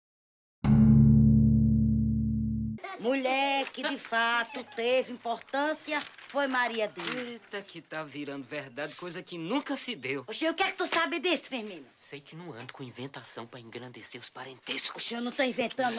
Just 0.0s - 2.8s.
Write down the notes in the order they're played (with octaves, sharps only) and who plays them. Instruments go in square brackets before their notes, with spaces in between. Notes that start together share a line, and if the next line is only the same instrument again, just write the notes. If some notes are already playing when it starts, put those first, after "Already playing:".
[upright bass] C#2 A2